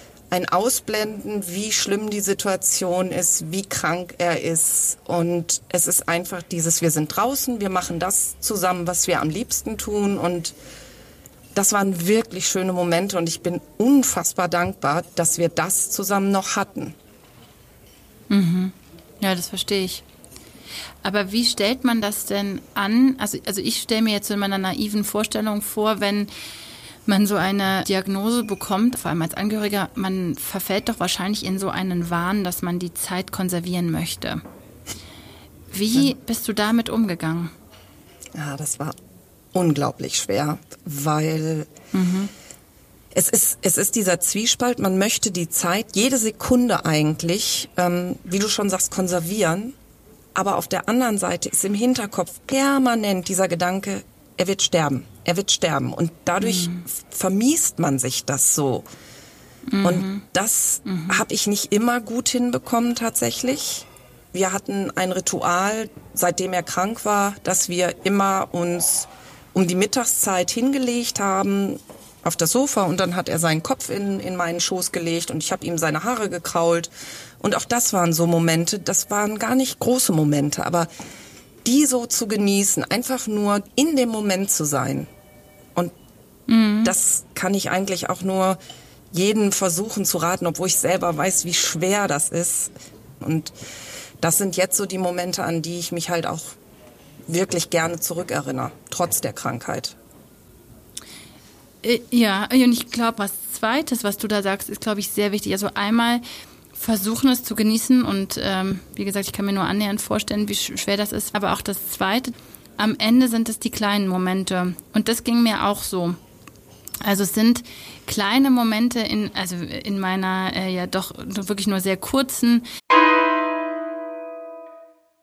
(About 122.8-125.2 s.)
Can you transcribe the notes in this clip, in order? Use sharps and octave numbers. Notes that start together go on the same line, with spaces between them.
D#4 E4 B4 C6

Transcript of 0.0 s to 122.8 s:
ein Ausblenden, wie schlimm die Situation ist, wie krank er ist. Und es ist einfach dieses, wir sind draußen, wir machen das zusammen, was wir am liebsten tun. Und das waren wirklich schöne Momente und ich bin unfassbar dankbar, dass wir das zusammen noch hatten. Mhm. Ja, das verstehe ich. Aber wie stellt man das denn an? Also, also ich stelle mir jetzt in meiner naiven Vorstellung vor, wenn man so eine Diagnose bekommt, vor allem als Angehöriger, man verfällt doch wahrscheinlich in so einen Wahn, dass man die Zeit konservieren möchte. Wie bist du damit umgegangen? Ja, das war unglaublich schwer, weil mhm. es ist es ist dieser Zwiespalt. Man möchte die Zeit jede Sekunde eigentlich, ähm, wie du schon sagst, konservieren. Aber auf der anderen Seite ist im Hinterkopf permanent dieser Gedanke, er wird sterben, er wird sterben. Und dadurch mhm. vermiest man sich das so. Mhm. Und das mhm. habe ich nicht immer gut hinbekommen tatsächlich. Wir hatten ein Ritual, seitdem er krank war, dass wir immer uns um die Mittagszeit hingelegt haben auf das Sofa und dann hat er seinen Kopf in, in meinen Schoß gelegt und ich habe ihm seine Haare gekrault. Und auch das waren so Momente, das waren gar nicht große Momente, aber die so zu genießen, einfach nur in dem Moment zu sein. Und mhm. das kann ich eigentlich auch nur jeden versuchen zu raten, obwohl ich selber weiß, wie schwer das ist. Und das sind jetzt so die Momente, an die ich mich halt auch wirklich gerne zurückerinnere, trotz der Krankheit. Äh, ja, und ich glaube, was Zweites, was du da sagst, ist, glaube ich, sehr wichtig. Also einmal versuchen es zu genießen und ähm, wie gesagt, ich kann mir nur annähernd vorstellen, wie schwer das ist. Aber auch das Zweite, am Ende sind es die kleinen Momente. Und das ging mir auch so. Also es sind kleine Momente in, also in meiner äh, ja doch wirklich nur sehr kurzen